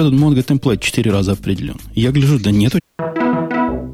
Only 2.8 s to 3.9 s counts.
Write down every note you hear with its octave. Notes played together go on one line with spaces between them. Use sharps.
E3
B3 E4
E3
B3 E4
C2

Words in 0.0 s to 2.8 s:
тут Mongo темплейт 4 раза определен. Я гляжу, да нету